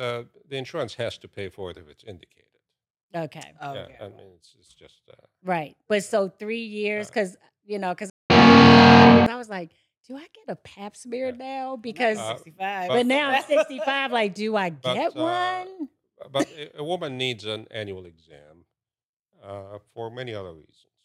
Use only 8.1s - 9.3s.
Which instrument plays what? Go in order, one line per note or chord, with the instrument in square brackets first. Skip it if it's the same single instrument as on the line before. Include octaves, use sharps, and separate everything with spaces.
[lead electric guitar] A#3 F#4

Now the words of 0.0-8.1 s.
uh, the insurance has to pay for it if it's indicated. okay, Oh, Yeah, okay. I mean, it's, it's just uh, right. But so three years, Uh, because you know, because